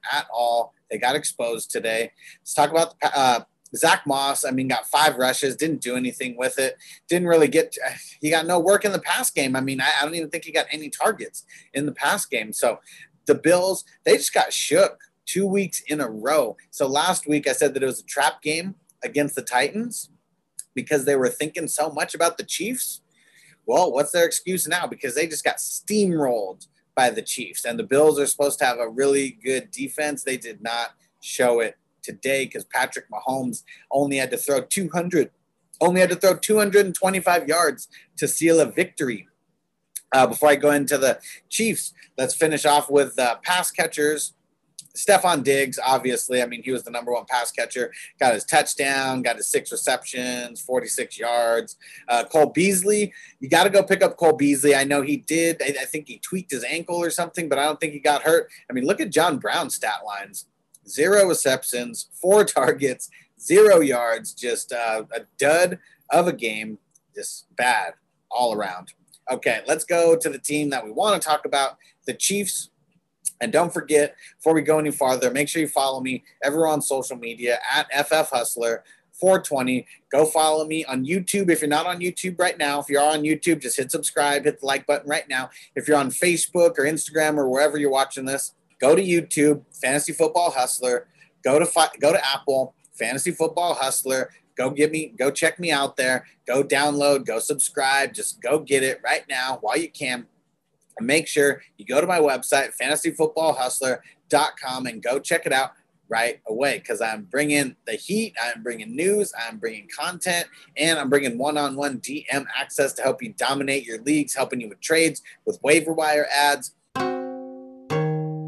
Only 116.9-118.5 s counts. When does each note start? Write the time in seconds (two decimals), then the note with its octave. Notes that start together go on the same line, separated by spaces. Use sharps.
116.95 C4 F#4
117.90 D#3 C#5